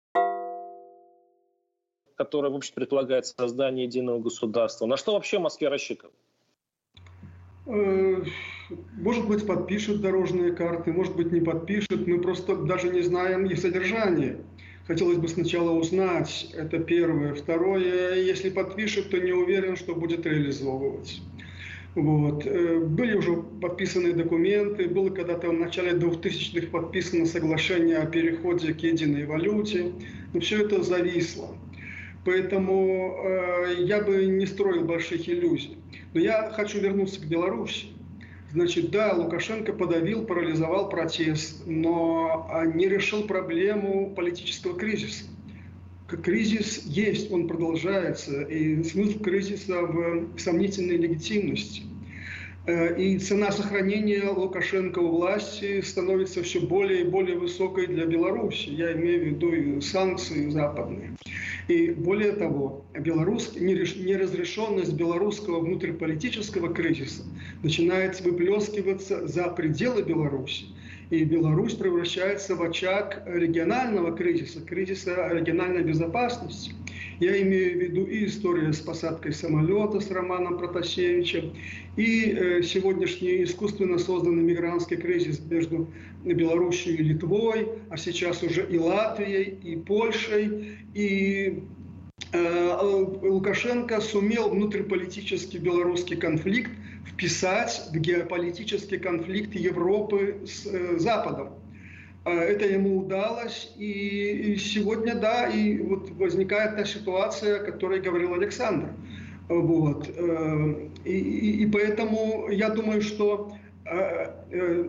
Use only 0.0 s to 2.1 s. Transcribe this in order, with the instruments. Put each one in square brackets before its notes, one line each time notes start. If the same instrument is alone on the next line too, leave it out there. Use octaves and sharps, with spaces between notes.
[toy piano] F4 G4 B4 F5 D#6